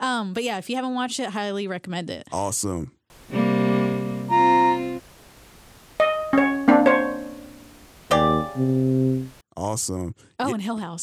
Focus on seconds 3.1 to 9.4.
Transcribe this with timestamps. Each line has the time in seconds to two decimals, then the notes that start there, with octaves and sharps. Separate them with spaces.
3.30 C3 G3 A#3
4.31 C4 F4 A#5
6.00 D#5
6.33 C#4 C#5
6.68 A#3 C4 D4
6.86 C5 C#5
8.11 D#2 C#3 G4 D5
8.57 C3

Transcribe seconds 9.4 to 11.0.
Awesome. Oh, and Hill House.